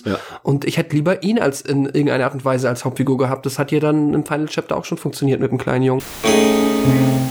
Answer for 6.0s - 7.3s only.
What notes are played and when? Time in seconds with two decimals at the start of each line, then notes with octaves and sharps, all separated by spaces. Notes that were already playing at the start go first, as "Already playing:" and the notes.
6.24 A2 C#4 D#4 G#4
6.85 C3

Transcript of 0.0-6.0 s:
Ja. Und ich hätte lieber ihn als in irgendeiner Art und Weise als Hauptfigur gehabt. Das hat ja dann im Final Chapter auch schon funktioniert mit dem kleinen Jungen.